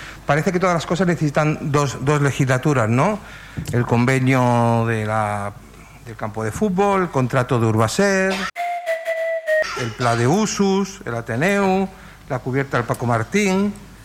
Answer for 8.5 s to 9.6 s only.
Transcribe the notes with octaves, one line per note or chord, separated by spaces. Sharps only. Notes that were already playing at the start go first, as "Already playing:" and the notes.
F5
E5
E5
E5
D#5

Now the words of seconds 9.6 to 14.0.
el plan de Usus, el Ateneu, la cubierta del Paco Martín,